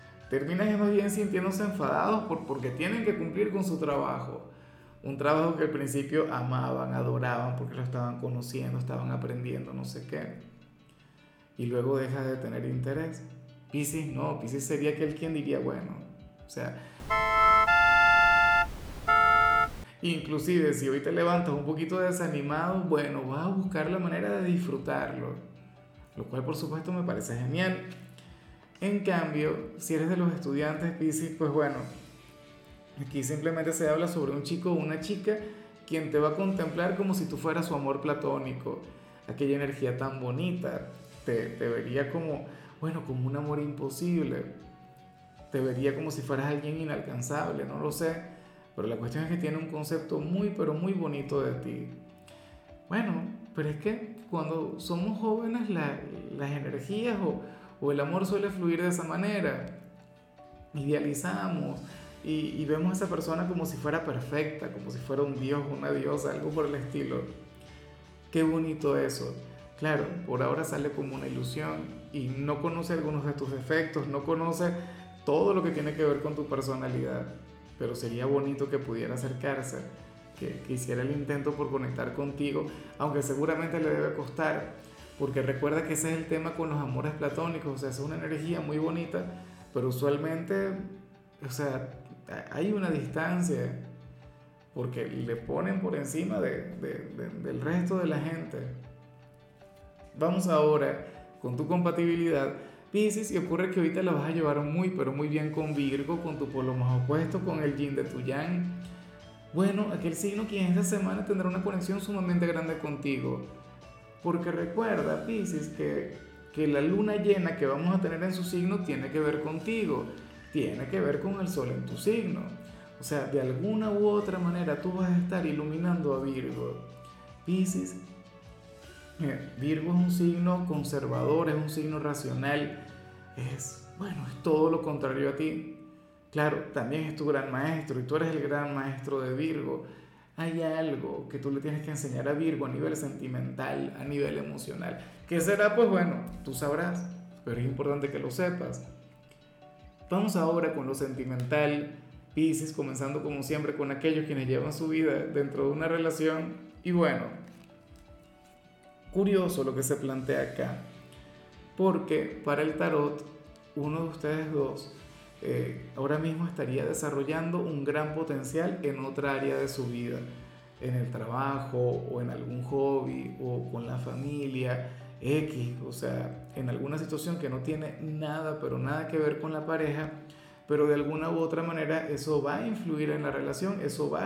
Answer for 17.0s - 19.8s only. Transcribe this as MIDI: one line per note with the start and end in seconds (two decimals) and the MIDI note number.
17.10 17.64 69
17.10 17.64 76
17.10 17.64 84
17.67 18.62 77
17.67 18.62 81
19.08 19.64 69
19.08 19.64 77